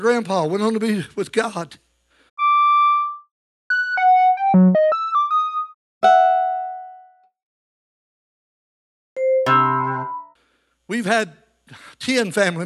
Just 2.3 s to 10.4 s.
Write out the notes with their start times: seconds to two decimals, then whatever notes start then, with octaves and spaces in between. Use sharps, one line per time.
2.39 D6
3.70 F#6
3.97 F#5
4.37 G5
4.54 F#3
4.75 D#5
4.92 E6
5.15 D6
5.31 D#6
6.03 E5 F#5
9.17 C5
9.46 C3 B5